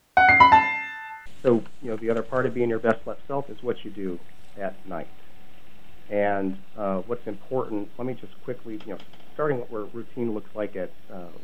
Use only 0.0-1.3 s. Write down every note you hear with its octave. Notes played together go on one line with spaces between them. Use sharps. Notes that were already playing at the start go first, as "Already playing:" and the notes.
F#5
C7
B5
A5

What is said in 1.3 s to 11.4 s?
so you know, the other part of being your best slept self is what you do at night. And uh, what's important, let me just quickly, you know, starting what our routine looks like at, uh,